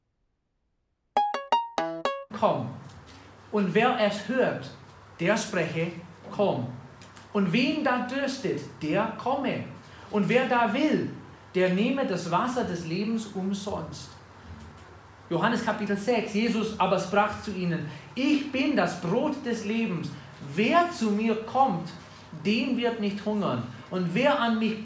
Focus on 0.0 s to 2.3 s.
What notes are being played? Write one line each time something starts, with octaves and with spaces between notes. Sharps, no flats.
G#5
C#5
A#5
E3
C#5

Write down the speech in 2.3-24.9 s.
komm. Und wer es hört, der spreche, komm. Und wen da dürstet, der komme. Und wer da will, der nehme das Wasser des Lebens umsonst. Johannes Kapitel 6, Jesus aber sprach zu ihnen, ich bin das Brot des Lebens. Wer zu mir kommt, den wird nicht hungern. Und wer an mich